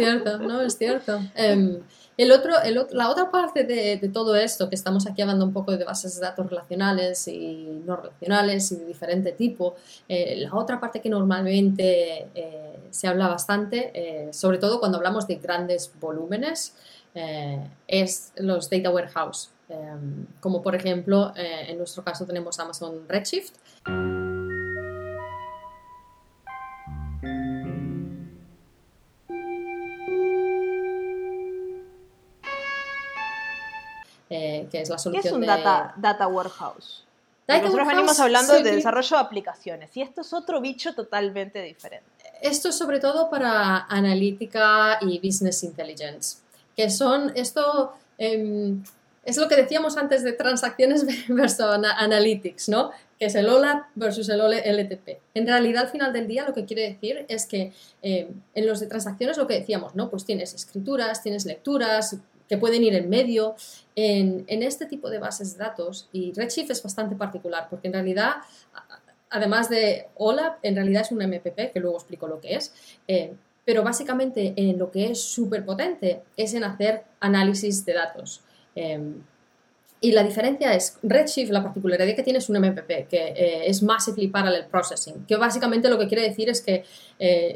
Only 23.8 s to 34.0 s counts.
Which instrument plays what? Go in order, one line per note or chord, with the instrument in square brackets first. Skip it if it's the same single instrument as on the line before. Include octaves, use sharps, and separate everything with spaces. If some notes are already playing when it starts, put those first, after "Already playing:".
[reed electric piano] F#2 F#4 F6
[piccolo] A#6
D#5
B5
[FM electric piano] G5 C6
D2
C3 F5 A6
E2 C#3 F3
[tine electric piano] F4 [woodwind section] G5
[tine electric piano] F#4
[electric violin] C#5
A5